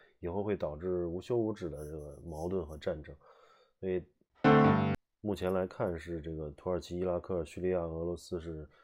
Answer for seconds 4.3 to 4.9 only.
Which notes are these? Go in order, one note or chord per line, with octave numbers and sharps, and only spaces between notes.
D3 A3 C4
G2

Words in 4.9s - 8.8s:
目前来看，是这个土耳其、伊拉克、叙利亚、俄罗斯是